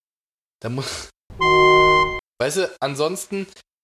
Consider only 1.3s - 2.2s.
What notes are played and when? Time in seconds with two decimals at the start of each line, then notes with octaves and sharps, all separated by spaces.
1.41 D#3 F#4 C6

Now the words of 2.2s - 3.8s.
weißt du, ansonsten